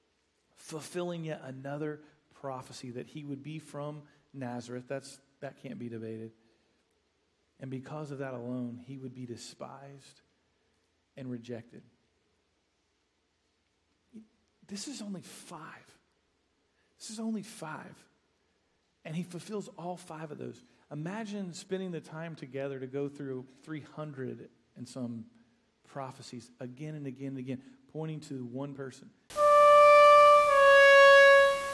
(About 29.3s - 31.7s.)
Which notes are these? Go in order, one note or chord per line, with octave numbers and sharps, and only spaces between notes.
D5
C#5